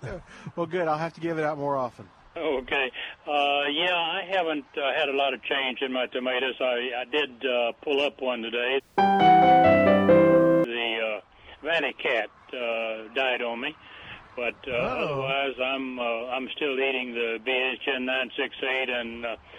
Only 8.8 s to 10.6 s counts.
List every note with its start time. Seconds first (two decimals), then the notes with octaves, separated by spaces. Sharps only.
8.98 G3 G5
9.20 E3 F#5
9.42 C4 F#5
9.64 G2 E5
9.86 G3 D5
10.08 E3 C5
10.30 C4